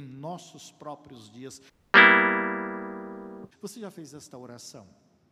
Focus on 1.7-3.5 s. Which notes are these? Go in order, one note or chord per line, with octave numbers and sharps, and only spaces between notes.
G3 A#3 B3 E4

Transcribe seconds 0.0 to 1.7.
nossos próprios dias.